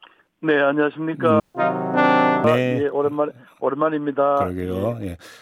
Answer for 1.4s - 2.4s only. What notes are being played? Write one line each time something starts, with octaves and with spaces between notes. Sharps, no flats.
C3 D#3 F#3 D#4 F4
C4 D4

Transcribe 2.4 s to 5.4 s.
네. 예, 오랜만 오랜만입니다. 그러게요. 예.